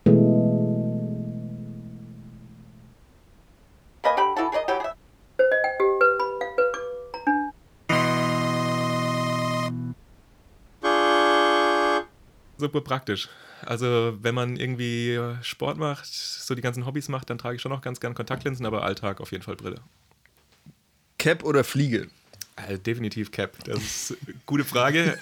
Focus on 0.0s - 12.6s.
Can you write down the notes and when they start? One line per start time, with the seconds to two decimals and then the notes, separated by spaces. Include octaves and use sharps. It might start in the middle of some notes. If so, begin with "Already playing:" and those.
0.06 B2 E3 G#3 A3
4.04 A#3 B4 D#5 G#5
4.17 D3 G4 G5 B5
4.36 E3 E4 F#4 A4
4.52 G#4 A#4 D5 D#5
4.68 E3 F#3 G4
4.80 G#4 E5
5.39 C5
5.52 D#5
5.64 G5
5.80 G4
6.01 B4
6.20 B5
6.41 F5
6.58 B4
6.74 D6
7.14 A#5
7.27 D4
7.89 B2 E3 D#5 C6
10.84 D4 F4 G#4 C#6 G6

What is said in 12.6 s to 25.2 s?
super praktisch. Also wenn man irgendwie Sport macht, so die ganzen Hobbys macht, dann trage ich schon noch ganz gern Kontaktlinsen, aber Alltag auf jeden Fall Brille. Cap oder Fliege? Also definitiv Cap. Das ist eine gute Frage.